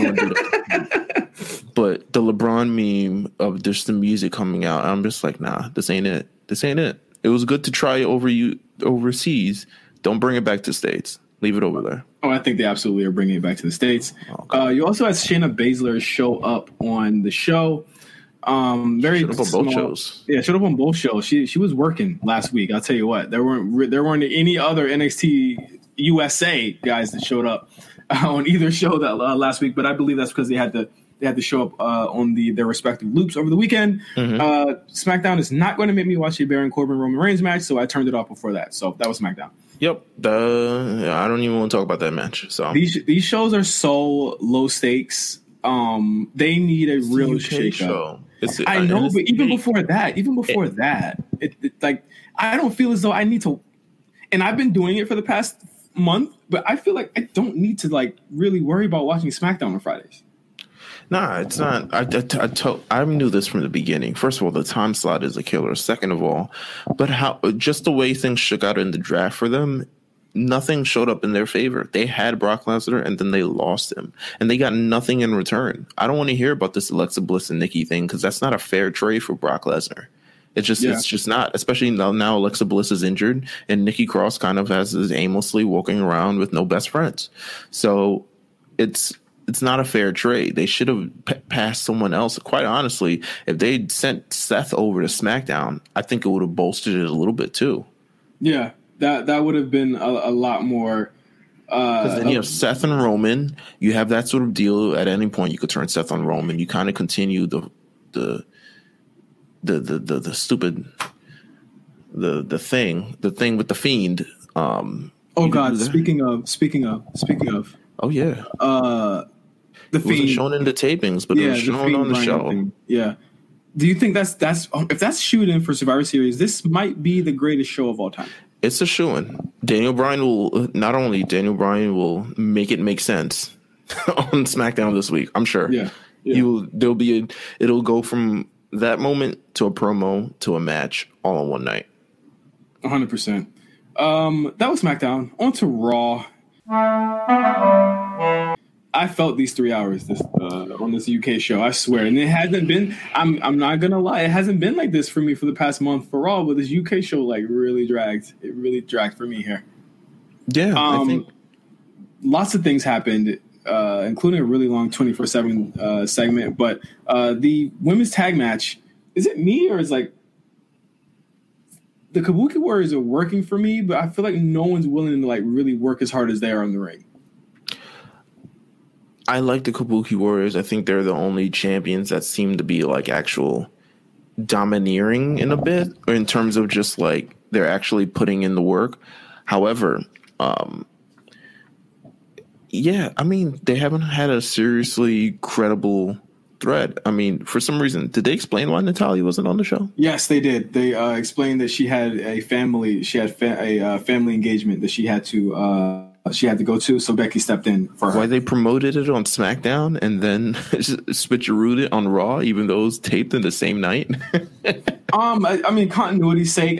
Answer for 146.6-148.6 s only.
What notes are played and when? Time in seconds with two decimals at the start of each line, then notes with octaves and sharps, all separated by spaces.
146.69 A3
147.28 B3
147.43 A3
147.57 G3
148.18 E3